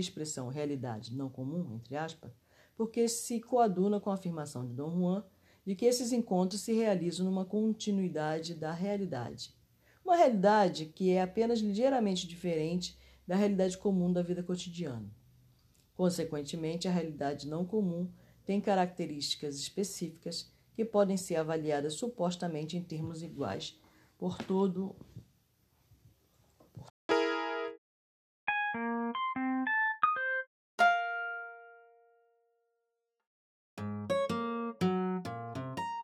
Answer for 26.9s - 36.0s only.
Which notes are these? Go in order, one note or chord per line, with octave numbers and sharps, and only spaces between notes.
E4 G#4 A#4
G#5
A#3
C6
C4
A5
D#6
C5
A#4 F5
G#2
C#5
A#3
F#3
A#2
C3
A#5